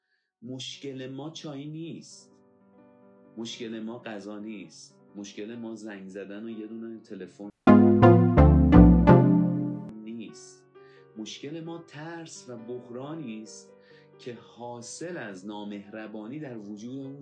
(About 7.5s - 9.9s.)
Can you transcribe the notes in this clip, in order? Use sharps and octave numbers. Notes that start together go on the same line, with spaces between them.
G#2 G#3 B3 F4
A2 F3 B3 F4
D2 D3 F3 A3 C4
B1 A2 F3 B3 D4
C3 F3 G#3 D4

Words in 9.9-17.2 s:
نیست. مشکل ما ترس و بحرانی است که حاصل از نامهربانی در وجودمون